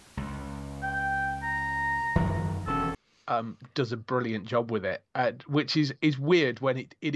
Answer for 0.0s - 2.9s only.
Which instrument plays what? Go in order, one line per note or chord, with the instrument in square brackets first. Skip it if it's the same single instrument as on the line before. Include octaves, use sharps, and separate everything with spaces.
[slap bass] C#2
[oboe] G5
A#5
[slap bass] F#2 D#3 F3
[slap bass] E1 C#4 [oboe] A4